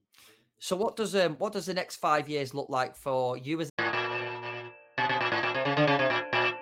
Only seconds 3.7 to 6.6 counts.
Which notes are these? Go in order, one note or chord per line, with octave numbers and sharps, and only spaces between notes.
A2
A#2
B2
B2
A#2
A2
A#2
C3
C#3
D3
C#3
C3
A#2
A#2